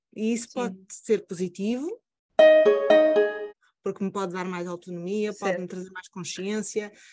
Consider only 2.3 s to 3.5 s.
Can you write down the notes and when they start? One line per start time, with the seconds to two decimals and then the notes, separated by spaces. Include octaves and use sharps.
2.39 D#4 D#5
2.65 G#4 C#5
2.90 D#4 D#5
3.16 G#4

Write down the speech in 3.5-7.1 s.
porque me pode dar mais autonomia, pode-me trazer mais consciência,